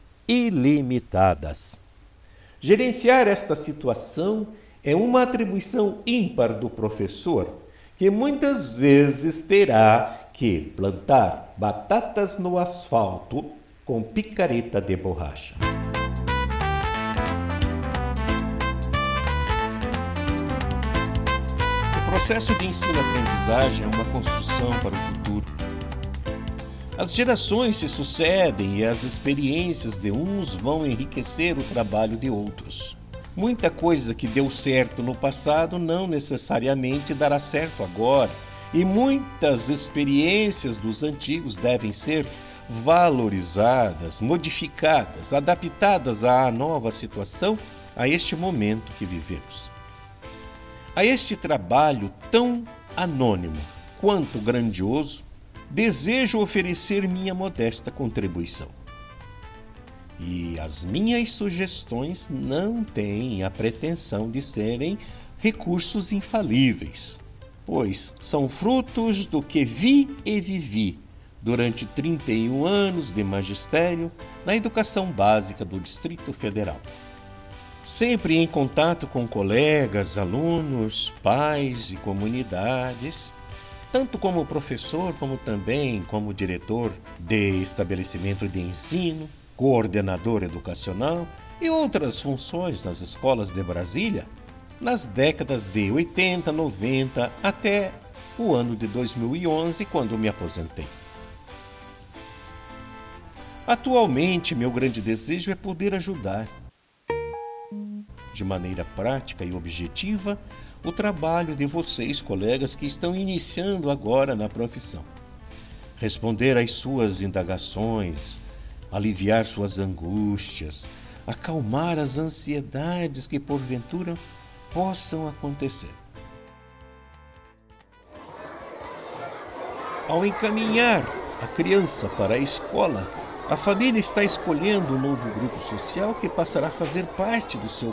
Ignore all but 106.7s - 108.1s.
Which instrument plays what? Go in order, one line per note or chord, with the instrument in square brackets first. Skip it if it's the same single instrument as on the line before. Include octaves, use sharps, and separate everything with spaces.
[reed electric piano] D2 [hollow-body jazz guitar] A#4
[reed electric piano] G#5
G#3